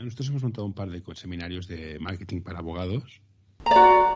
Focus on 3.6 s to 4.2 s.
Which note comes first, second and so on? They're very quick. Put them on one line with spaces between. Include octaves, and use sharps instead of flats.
A#5 D5 F#4